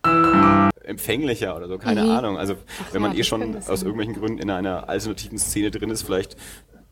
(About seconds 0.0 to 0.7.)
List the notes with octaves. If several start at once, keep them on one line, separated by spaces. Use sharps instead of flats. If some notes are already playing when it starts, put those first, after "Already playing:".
E3 E6
E6
G2
D6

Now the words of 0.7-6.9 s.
empfänglicher oder so, keine Ahnung. Also wenn man ja, eh schon aus irgendwelchen Gründen in einer alternativen Szene drin ist, vielleicht